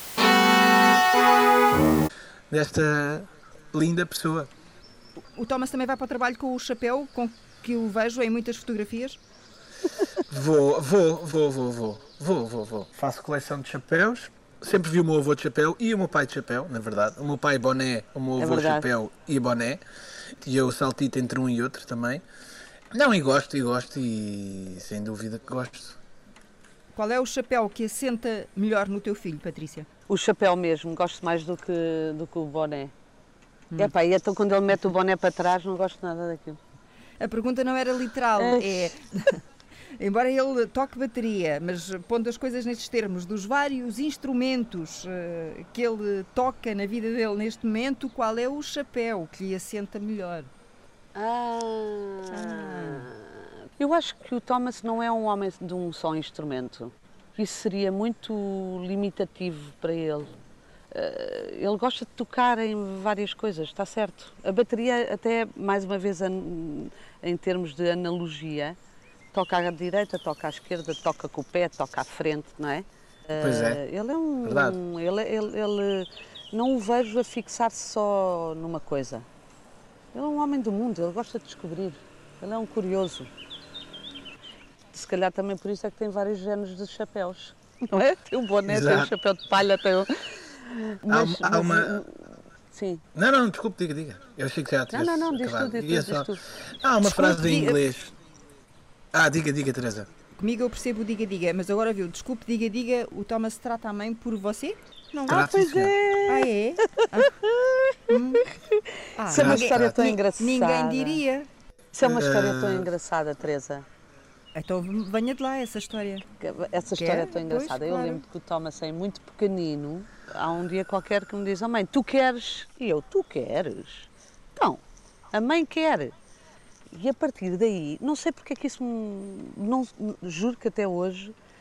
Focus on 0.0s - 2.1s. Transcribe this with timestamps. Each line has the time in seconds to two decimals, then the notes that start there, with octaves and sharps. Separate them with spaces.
0.17 G3 A3 B3 F#4 A4
1.13 B3 G#4 B4 F#5 C#6
1.75 D#2 A2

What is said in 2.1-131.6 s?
desta linda pessoa. O Thomas também vai para o trabalho com o chapéu, com que o vejo em muitas fotografias. Vou, vou, vou, vou, vou, vou, vou, vou. Faço coleção de chapéus. Sempre vi o meu avô de chapéu e o meu pai de chapéu, na verdade. O meu pai boné, o meu É avô verdade. chapéu e boné. E eu saltito entre um e outro também. Não, e gosto, e gosto, e sem dúvida que gosto. Qual é o chapéu que assenta melhor no teu filho, Patrícia? O chapéu mesmo, gosto mais do que, do que o boné. Epá, e então quando ele mete o boné para trás, não gosto nada daquilo. A pergunta não era literal, é. Embora ele toque bateria, mas pondo as coisas nestes termos, dos vários instrumentos eh, que ele toca na vida dele neste momento, qual é o chapéu que lhe assenta melhor? Ah. Eu acho que o Thomas não é um homem de um só instrumento. Isso seria muito limitativo para ele. Eh, Ele gosta de tocar em várias coisas, está certo. A bateria, até mais uma vez, an- em termos de analogia, toca à direita, toca à esquerda, toca com o pé, toca à frente, não é? Pois é. Eh, Ele é um. Verdade. Ele, ele, ele- não o vejo a fixar-se só numa coisa. Ele é um homem do mundo, ele gosta de descobrir. Ele é um curioso. Se calhar também por isso é que tem vários géneros de chapéus. Não é? Tem o boné, tem o Exato. chapéu de palha, tem o. Mas- há mas- uma- Sim. Não, não, desculpe, diga, diga. Eu achei que já tivesse não, não, tu, diz Ia tu, diz só- tu. Há uma Desculpe, frase em inglês. Ah, diga, diga, Teresa. Comigo eu percebo o diga-diga, mas agora viu, desculpe, diga-diga, o Thomas trata a mãe por você? Não. Ah, Trata, pois é! Ah, é? Ah, hum. Ah, Isso é uma história tão engraçada. Ninguém diria. Isso é uma história tão Ah. engraçada, Teresa. Então venha de lá essa história. Essa história é tão Pois, engraçada. Eu claro. lembro que o Thomas é muito pequenino. Há um dia qualquer que me diz: Oh mãe, tu queres? E eu: Tu queres? Então, a mãe quer. E a partir daí, não sei porque é que isso me. Não, juro que até hoje